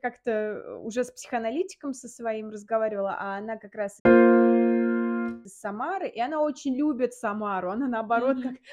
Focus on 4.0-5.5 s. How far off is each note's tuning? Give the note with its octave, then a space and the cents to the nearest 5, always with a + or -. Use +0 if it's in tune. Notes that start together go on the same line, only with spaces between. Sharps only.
A#3 +0 F4 +0 C5 +0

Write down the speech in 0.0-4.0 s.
как-то э, уже с психоаналитиком со своим разговаривала, а она как раз